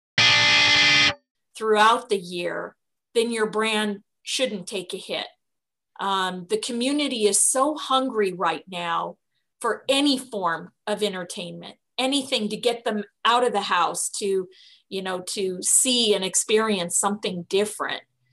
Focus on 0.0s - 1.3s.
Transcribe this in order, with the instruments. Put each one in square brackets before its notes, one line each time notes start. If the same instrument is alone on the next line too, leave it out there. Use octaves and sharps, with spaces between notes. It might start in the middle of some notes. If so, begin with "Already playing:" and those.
[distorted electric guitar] D4 G#4